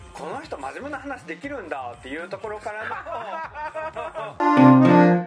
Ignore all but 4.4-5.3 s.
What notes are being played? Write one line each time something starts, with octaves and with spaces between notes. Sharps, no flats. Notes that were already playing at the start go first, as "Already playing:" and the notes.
Already playing: D4 F4
C3
D#4
F3 A#3 D4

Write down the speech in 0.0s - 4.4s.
この人真面目な話できるんだっていうところからの